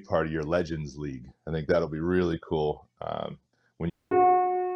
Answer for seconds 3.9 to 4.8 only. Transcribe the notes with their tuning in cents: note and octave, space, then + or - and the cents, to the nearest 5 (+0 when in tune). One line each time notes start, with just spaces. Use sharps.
F#4 -30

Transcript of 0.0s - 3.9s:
part of your Legends League. I think that'll be really cool um, when